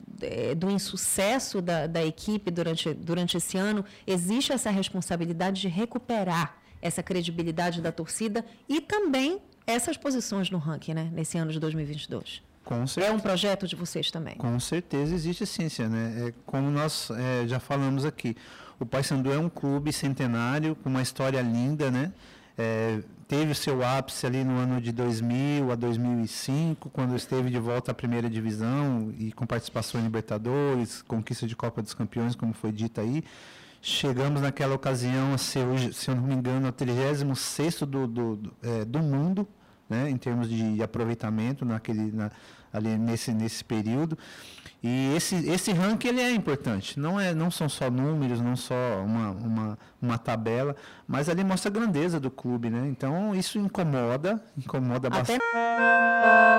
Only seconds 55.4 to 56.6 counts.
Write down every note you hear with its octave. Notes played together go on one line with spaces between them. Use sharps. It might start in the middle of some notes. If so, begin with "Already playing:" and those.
Already playing: A#4
A#3
A#3 C5
A#3
A3 C5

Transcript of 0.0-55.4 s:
é, do insucesso da, da equipe durante, durante esse ano, existe essa responsabilidade de recuperar essa credibilidade da torcida e também essas posições no ranking, né, nesse ano de 2022. Com certeza. É um projeto de vocês também? Com certeza existe sim, né? É, como nós é, já falamos aqui, o Paysandu é um clube centenário com uma história linda, né? É, teve seu ápice ali no ano de 2000 a 2005, quando esteve de volta à primeira divisão e com participação em Libertadores, conquista de Copa dos Campeões, como foi dito aí. Chegamos naquela ocasião a ser, se eu não me engano, o 36 do, do, do, é, do mundo, né, em termos de aproveitamento naquele na, ali nesse, nesse período. E esse, esse ranking ele é importante. Não, é, não são só números, não só uma, uma, uma tabela, mas ali mostra a grandeza do clube, né? Então isso incomoda, incomoda Até bastante.